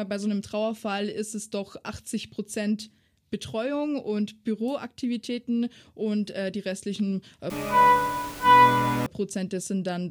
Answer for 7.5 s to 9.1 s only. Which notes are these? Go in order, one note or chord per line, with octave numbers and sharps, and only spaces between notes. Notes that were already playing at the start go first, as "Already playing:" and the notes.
Already playing: C#3 G#3 D4
B4
B2 G#3 D4 B4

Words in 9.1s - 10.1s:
Prozente sind dann